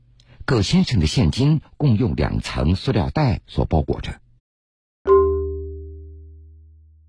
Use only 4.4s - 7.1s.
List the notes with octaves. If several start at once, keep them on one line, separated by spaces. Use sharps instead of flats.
D#2 G4 C6